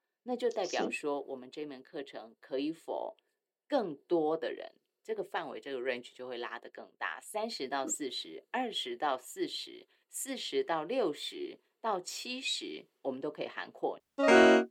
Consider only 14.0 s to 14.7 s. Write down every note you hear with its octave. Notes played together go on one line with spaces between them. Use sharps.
A#3 C#4 E4 F#4 D#5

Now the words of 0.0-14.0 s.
那就代表说我们这门课程可以否更多的人。这个范围，这个 range 就会拉得更大，三十到四十，二十到四十，四十到六十到七十，我们都可以涵括。